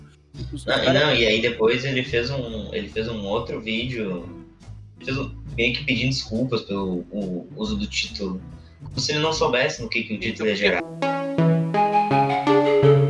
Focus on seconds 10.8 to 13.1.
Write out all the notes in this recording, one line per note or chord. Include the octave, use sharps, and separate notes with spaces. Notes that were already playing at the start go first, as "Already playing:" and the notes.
Already playing: E3
C#4
E3
G#3 G#5
G#5
C#3 G#5
F#5
D4 G#4
G#4
C#3 A4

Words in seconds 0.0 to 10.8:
Não, e cara- não, e aí depois ele fez um, ele fez um outro vídeo, fez um- meio que pedindo desculpas pelo o uso do título se ele não soubesse no que, que o título ia gerar.